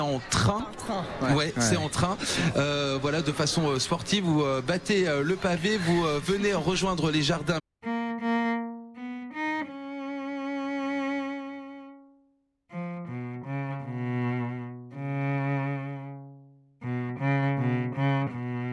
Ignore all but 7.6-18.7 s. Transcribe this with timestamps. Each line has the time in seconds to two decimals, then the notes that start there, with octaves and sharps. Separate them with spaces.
7.84 A#3
8.21 A#3
8.96 B3
9.34 D#4
9.71 C#4
12.71 F3
13.08 B2
13.45 C#3
13.83 B2
14.95 C#3
16.83 B2
17.20 C#3
17.58 B2
17.95 C#3
18.33 B2